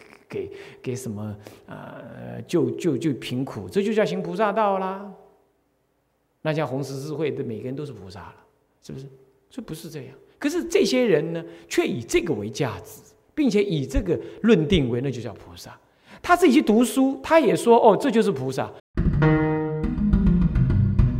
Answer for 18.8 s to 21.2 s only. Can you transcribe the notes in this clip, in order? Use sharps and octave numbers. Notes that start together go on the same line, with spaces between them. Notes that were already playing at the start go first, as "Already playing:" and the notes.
F3
D#3
D3
D#3
B3
G#3
G3
F3
D#3
B2
G2
B2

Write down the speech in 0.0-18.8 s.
给给什么，呃，救救救贫苦，这就叫行菩萨道啦。那像红十字会的每个人都是菩萨了，是不是？这不是这样。可是这些人呢，却以这个为价值，并且以这个论定为那就叫菩萨。他自己去读书，他也说哦，这就是菩萨。